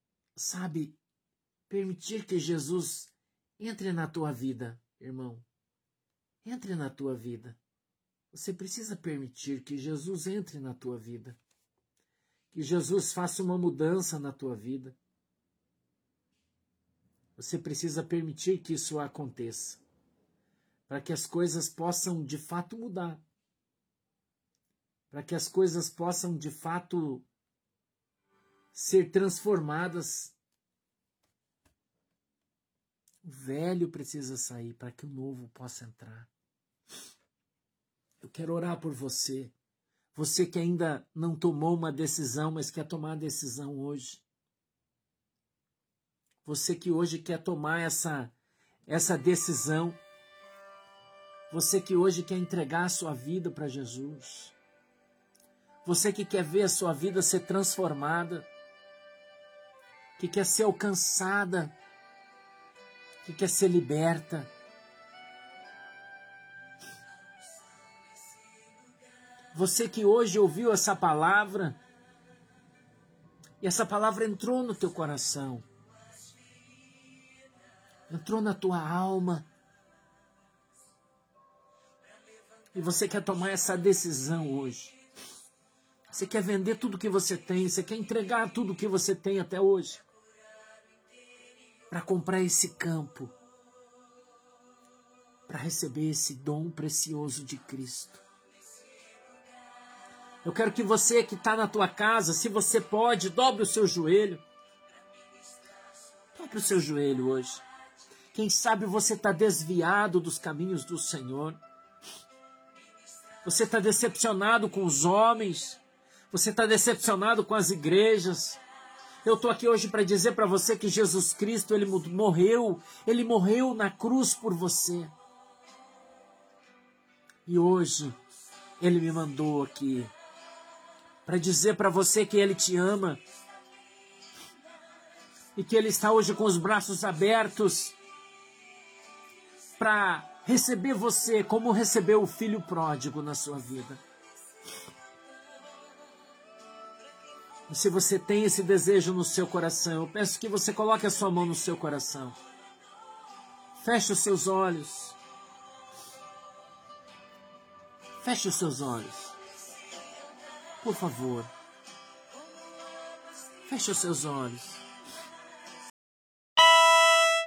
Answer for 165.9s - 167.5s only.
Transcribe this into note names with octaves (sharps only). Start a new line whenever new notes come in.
E5 B5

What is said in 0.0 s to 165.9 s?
sabe, permitir que Jesus entre na tua vida, irmão. Entre na tua vida. Você precisa permitir que Jesus entre na tua vida. Que Jesus faça uma mudança na tua vida. Você precisa permitir que isso aconteça. Para que as coisas possam de fato mudar para que as coisas possam de fato ser transformadas. O velho precisa sair para que o novo possa entrar. Eu quero orar por você. Você que ainda não tomou uma decisão, mas quer tomar a decisão hoje. Você que hoje quer tomar essa essa decisão. Você que hoje quer entregar a sua vida para Jesus. Você que quer ver a sua vida ser transformada, que quer ser alcançada, que quer ser liberta. Você que hoje ouviu essa palavra, e essa palavra entrou no teu coração, entrou na tua alma, e você quer tomar essa decisão hoje. Você quer vender tudo que você tem, você quer entregar tudo que você tem até hoje para comprar esse campo, para receber esse dom precioso de Cristo. Eu quero que você que está na tua casa, se você pode, dobre o seu joelho. Dobre o seu joelho hoje. Quem sabe você está desviado dos caminhos do Senhor. Você está decepcionado com os homens. Você está decepcionado com as igrejas. Eu estou aqui hoje para dizer para você que Jesus Cristo, ele morreu, ele morreu na cruz por você. E hoje, ele me mandou aqui para dizer para você que ele te ama e que ele está hoje com os braços abertos para receber você como recebeu o filho pródigo na sua vida. E se você tem esse desejo no seu coração, eu peço que você coloque a sua mão no seu coração. Feche os seus olhos. Feche os seus olhos. Por favor. Feche os seus olhos.